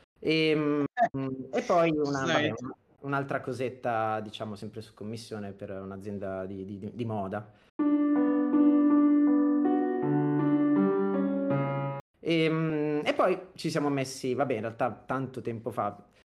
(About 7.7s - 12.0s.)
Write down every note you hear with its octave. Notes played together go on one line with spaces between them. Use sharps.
D4
B3
D4
D4
B3
F#4
D3
D4
G3
C#4
C#3